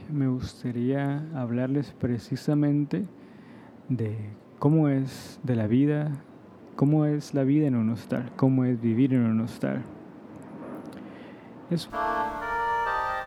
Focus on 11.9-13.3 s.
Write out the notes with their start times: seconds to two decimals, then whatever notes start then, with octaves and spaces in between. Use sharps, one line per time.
11.92 A3 A#3 D4 E4
12.41 A#4 D5
12.86 G4 C5 D#5 A5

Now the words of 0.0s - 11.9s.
me gustaría hablarles precisamente de cómo es de la vida, cómo es la vida en un hostal, cómo es vivir en un hostal. Es